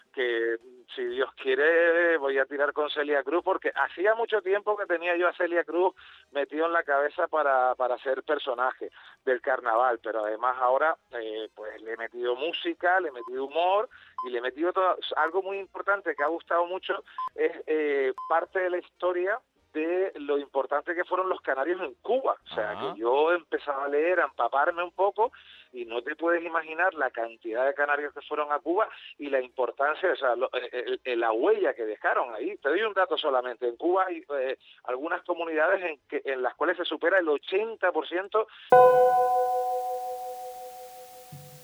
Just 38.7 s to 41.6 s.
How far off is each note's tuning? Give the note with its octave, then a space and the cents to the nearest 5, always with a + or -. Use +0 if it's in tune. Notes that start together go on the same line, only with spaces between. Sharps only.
B4 +35 F#5 +5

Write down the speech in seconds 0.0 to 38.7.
que si Dios quiere, voy a tirar con Celia Cruz, porque hacía mucho tiempo que tenía yo a Celia Cruz metido en la cabeza para, para ser personaje del carnaval, pero además ahora eh, pues le he metido música, le he metido humor y le he metido todo, algo muy importante que ha gustado mucho, es eh, parte de la historia de lo importante que fueron los canarios en Cuba. O sea, que yo empezaba a leer, a empaparme un poco y no te puedes imaginar la cantidad de canarios que fueron a Cuba y la importancia, o sea, la huella que dejaron ahí. Te doy un dato solamente. En Cuba hay eh, algunas comunidades en, que, en las cuales se supera el 80%